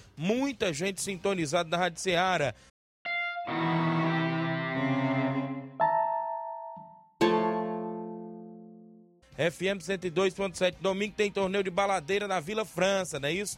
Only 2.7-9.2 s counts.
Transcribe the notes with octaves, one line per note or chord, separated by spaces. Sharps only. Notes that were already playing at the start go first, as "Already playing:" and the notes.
F5
B2 D#3 E3 E4 F#4
C3 G4
C#3 C4
E5 A5 A#5
F3 A3 C#5 A5